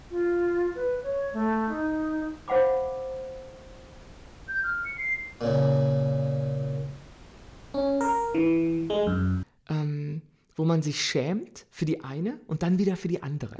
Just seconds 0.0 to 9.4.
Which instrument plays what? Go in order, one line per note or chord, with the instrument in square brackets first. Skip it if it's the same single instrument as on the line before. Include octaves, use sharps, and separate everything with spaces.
[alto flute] F4
B4
C#5
A3
D#4
[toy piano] C5 F5 F#5 B5 D6
[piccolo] G6
F6
C#7
C7
[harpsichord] A#2 C#3
[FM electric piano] C#4
A#4
E3
G#3
F#2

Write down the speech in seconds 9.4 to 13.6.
ähm, wo man sich schämt für die eine und dann wieder für die andere.